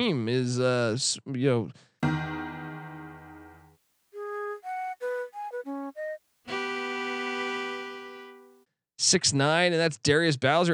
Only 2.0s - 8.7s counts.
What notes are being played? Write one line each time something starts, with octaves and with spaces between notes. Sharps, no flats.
E2 D#3
G#4
F#5
B4
G#5
B4
C#4
D#5
B3 G4 B4